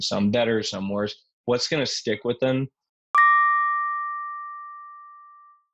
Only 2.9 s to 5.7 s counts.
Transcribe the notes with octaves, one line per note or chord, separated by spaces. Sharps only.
D6 A#6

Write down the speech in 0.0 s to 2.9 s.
Some better, some worse. What's going to stick with them